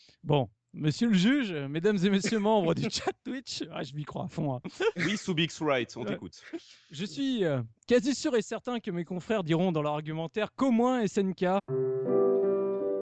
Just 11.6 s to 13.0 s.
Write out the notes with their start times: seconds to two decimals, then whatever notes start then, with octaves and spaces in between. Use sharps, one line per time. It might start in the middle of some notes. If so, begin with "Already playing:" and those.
11.68 C3
12.05 G3 B3 E4 G4
12.43 G3
12.79 D4 G4 B4